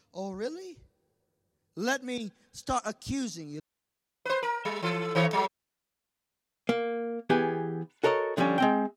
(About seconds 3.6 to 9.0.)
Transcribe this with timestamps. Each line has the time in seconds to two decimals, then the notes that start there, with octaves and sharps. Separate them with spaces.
4.25 B4 C5
4.43 A#4
4.65 G3
4.83 E3 A4
5.15 D#3 E3 C#5
5.33 F#3 G3
6.69 A#3
7.30 E3 B3 G4 G#4
8.04 F#4 A4 A#4 C#5 D#5
8.37 D3 F3 G3 C4 C#4
8.58 G#3 C4 G5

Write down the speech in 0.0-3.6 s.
Oh, really? Let me start accusing you.